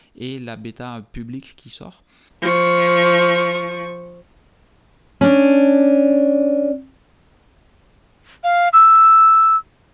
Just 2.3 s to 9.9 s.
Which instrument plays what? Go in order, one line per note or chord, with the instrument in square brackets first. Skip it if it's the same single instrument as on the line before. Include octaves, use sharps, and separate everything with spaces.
[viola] F3 C#6
[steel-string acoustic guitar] C#4 D4
[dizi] F5
E6